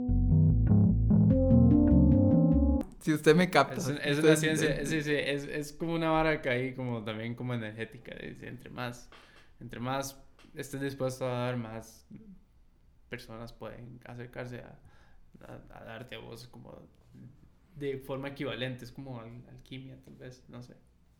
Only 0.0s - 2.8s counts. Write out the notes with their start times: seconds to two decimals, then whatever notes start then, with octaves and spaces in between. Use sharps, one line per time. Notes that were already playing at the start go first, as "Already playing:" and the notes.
Already playing: B3
0.08 F#1
0.29 F#2 D#3
0.49 A1
0.69 G#2 F3 G#3
0.89 A1
1.10 A2 E3 G#3
1.30 F1 C4
1.50 E2 B2 F#3 A#3
1.70 E1 D4
1.90 D2 C#3 F#3 C#4
2.11 G2 C4
2.31 E3 G#3 C#4
2.36 B3
2.52 C#2 C#4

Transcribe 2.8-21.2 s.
si usted me capta. Es, es usted- una ciencia, sí, sí, es, es como una vara que hay como también como energética. entre más, entre más estés dispuesto a dar, más personas pueden acercarse a, a, a darte a vos como de forma equivalente. Es como al- alquimia, tal vez, no sé.